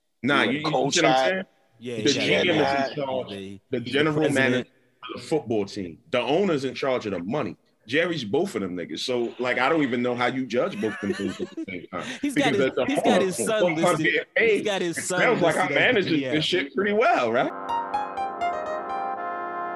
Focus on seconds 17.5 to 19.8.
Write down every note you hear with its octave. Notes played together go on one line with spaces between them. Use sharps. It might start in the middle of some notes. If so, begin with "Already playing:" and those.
Already playing: G2 F3 C4
A#5
G#5
A#1 G#2 G3 C4 F4 G5
F5
D#5
D#5
G5
A#1 G#2 F3 C4 F4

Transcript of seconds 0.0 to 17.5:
Nah, you, you, you know what I'm saying? Yeah, the GM is in charge. The, the general manager of the football team. The owner's in charge of the money. Jerry's both of them niggas. So like I don't even know how you judge both of them things at the same time. he's got his, he's got his son listed. He's got his son. Sounds like I'm managing this shit pretty well, right?